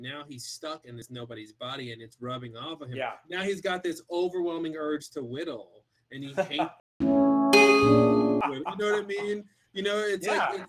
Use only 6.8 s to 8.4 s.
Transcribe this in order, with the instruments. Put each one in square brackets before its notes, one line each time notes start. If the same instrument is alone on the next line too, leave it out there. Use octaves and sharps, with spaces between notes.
[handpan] A3 C#4 E4
[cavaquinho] G#4
[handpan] A#2 A#3 D4